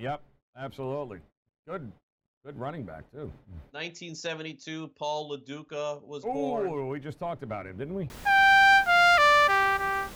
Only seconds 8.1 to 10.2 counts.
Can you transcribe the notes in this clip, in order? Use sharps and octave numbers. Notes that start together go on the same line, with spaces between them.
G5
F5
D5
G4
G4